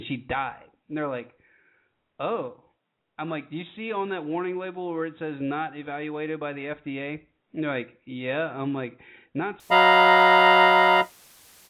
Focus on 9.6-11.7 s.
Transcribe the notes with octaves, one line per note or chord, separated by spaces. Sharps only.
F#3 D#5 F5 A#5 B5